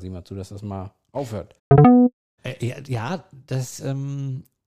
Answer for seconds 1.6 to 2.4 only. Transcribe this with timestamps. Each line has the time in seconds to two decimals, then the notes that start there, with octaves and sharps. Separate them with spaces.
1.71 C#3
1.78 D3
1.85 B3